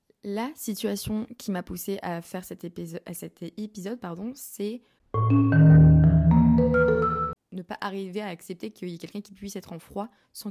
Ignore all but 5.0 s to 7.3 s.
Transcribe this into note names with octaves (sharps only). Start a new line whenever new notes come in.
A2
C#4
D#3
D#2
E3
A#3
B4
F6
A4
E6